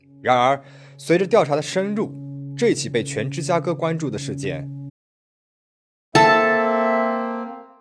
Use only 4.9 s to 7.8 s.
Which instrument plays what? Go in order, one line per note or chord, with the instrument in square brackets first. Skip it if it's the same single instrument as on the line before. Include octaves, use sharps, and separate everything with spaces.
[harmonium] A#3 C4 [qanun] A4 A5 [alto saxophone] E5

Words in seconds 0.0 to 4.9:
然而，随着调查的深入，这起被全芝加哥关注的事件，